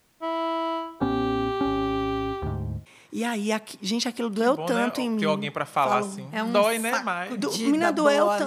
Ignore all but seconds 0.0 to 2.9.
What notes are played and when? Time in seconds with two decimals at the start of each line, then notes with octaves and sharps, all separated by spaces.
0.22 E4
1.01 A1 B3 C#4 G4
1.61 G#1 C#4
2.42 D2 G#2